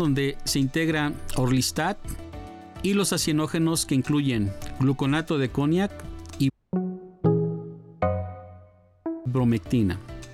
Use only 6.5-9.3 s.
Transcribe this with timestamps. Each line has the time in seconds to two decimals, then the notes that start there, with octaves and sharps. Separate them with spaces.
6.73 F#3 F#4
7.24 A#2 E3 C#4 G#4
8.02 F#2 C5 D#5 F#5 B5 C#7
9.06 E4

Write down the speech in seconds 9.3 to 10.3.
bromectina.